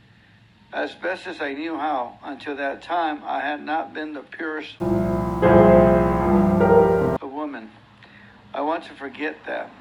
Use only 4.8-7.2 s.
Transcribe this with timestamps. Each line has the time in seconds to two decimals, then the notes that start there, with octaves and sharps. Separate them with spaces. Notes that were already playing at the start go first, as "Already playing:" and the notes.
Already playing: C2 A#2 F3
5.42 C2 A#2 F3 G#4 C5
6.21 G2 F3
6.60 G4 A#4
7.01 C3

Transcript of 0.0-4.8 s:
As best as I knew how, until that time, I had not been the purest